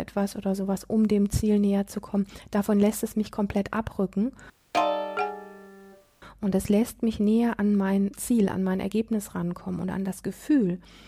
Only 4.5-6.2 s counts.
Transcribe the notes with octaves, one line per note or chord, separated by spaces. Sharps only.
G3 D#4 A4 F5 F#5 C6
G#4 F#5 G#5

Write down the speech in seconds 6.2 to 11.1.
und es lässt mich näher an mein Ziel, an mein Ergebnis rankommen und an das Gefühl,